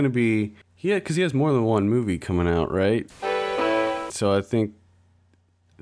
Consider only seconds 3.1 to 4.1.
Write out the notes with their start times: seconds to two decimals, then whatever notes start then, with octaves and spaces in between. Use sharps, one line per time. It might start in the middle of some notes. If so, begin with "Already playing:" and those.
3.23 G3 A4 B4 C#5 G5
3.57 A2 E4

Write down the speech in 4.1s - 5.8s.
So I think I